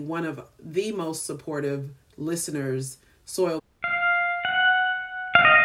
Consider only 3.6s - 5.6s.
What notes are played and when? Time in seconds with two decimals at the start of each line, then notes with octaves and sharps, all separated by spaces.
3.84 F5
4.45 F#5
5.35 F5
5.45 D#5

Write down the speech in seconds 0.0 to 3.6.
one of the most supportive listeners, soil